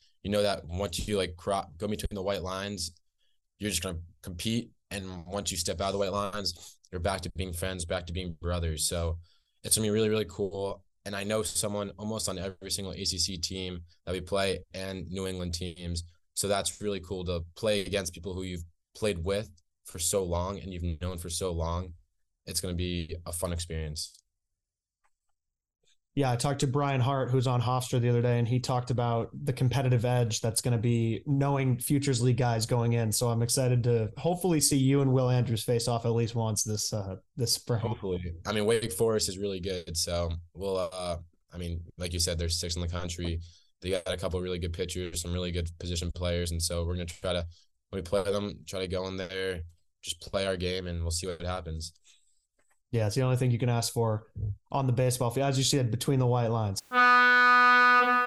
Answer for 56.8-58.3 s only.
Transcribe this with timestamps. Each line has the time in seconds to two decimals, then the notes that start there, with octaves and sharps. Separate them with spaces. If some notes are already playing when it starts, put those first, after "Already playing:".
56.93 B3
58.02 B3